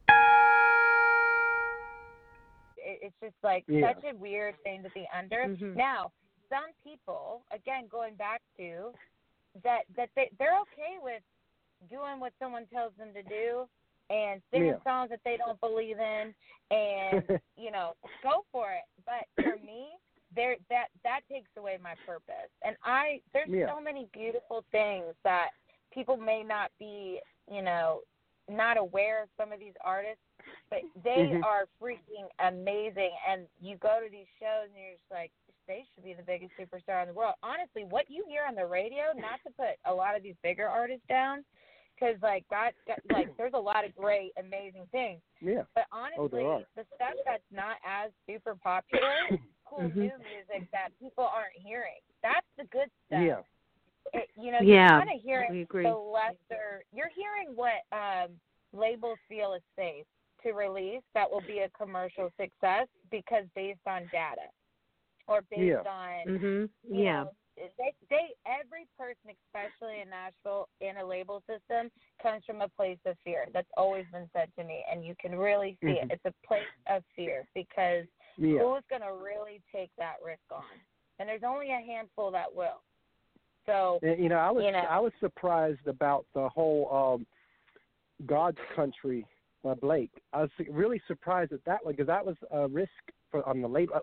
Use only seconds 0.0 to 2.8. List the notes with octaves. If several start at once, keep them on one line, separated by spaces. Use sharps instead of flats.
A#4 G#5